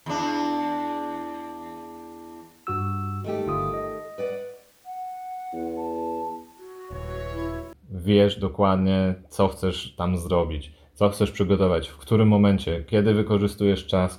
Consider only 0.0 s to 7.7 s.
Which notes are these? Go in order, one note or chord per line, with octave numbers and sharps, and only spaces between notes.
E2 D4
G2 F#4 E6
D#3 A3 G4
G1 F4 D#6
D#5
B4 D5 F#5
F#5
E2
A5
F#4
D#1 C#2 E3 C#5
E4